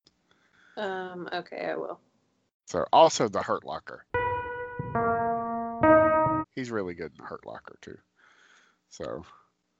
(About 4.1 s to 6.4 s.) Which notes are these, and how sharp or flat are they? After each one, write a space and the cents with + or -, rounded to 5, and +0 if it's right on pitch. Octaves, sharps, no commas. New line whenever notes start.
B4 -20
A#3 -15
D#4 +15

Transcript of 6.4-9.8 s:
He's really good in the Hurt Locker too. So